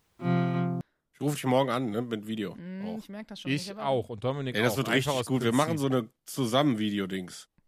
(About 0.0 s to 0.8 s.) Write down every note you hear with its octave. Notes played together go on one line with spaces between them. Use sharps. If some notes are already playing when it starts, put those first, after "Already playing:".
C3 F3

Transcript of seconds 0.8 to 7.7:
Ich rufe dich morgen an, ne, mit Video. Mm, Auch. ich merke das schon. Ich aber- auch. Und Dominik Ey, das auch. wird Einfach richtig aus gut. Wir machen so eine Zusammen-Video-Dings.